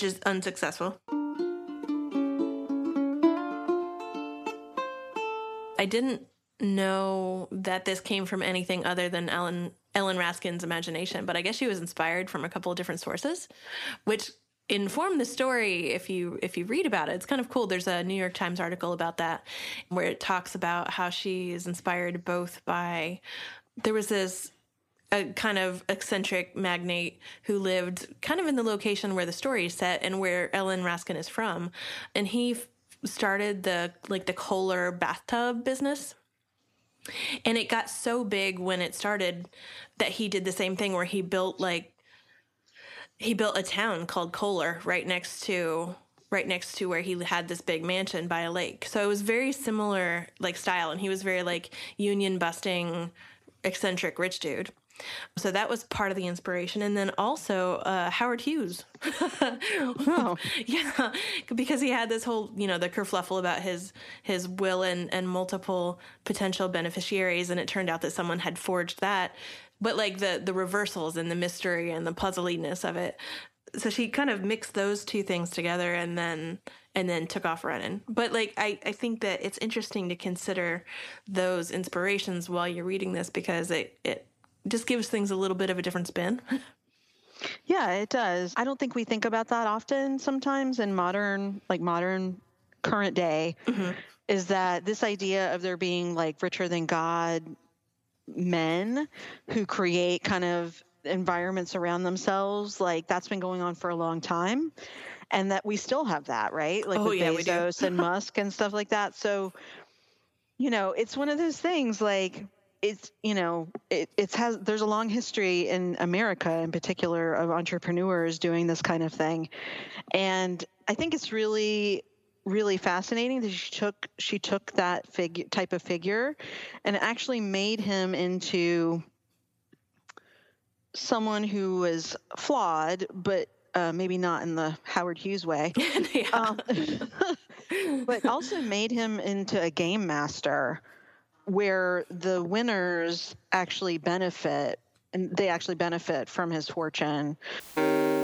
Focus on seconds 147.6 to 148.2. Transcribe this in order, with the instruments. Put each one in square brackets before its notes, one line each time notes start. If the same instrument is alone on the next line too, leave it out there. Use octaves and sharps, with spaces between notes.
[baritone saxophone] D#3 [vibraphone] C4 G4 C#5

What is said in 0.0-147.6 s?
is unsuccessful. I didn't know that this came from anything other than Ellen Ellen Raskin's imagination, but I guess she was inspired from a couple of different sources, which inform the story if you if you read about it. It's kind of cool. There's a new york times article about that where it talks about how she is inspired both by there was this a kind of eccentric magnate who lived kind of in the location where the story is set and where ellen raskin is from. And he started the like the kohler bathtub business. And it got so big when it started that he did the same thing where he built like he built a town called Kohler right next to right next to where he had this big mansion by a lake. So it was very similar like style and he was very like union busting eccentric rich dude. So that was part of the inspiration. And then also uh, Howard Hughes. oh. Yeah, because he had this whole, you know, the kerfluffle about his his will and, and multiple potential beneficiaries. And it turned out that someone had forged that but like the the reversals and the mystery and the puzzliness of it. So she kind of mixed those two things together and then and then took off running. But like I, I think that it's interesting to consider those inspirations while you're reading this because it it just gives things a little bit of a different spin. Yeah it does. I don't think we think about that often sometimes in modern like modern current day mm-hmm. is that this idea of there being like richer than god men who create kind of environments around themselves like that's been going on for a long time and that we still have that right? Like oh, with yeah, bezos and musk and stuff like that. So you know it's one of those things like it's you know it, it's has there's a long history in america in particular of entrepreneurs doing this kind of thing. And i think it's really really fascinating that she took she took that figure type of figure and actually made him into someone who was flawed, but uh, maybe not in the Howard Hughes way, um, but also made him into a game master where the winners actually benefit and they actually benefit from his fortune.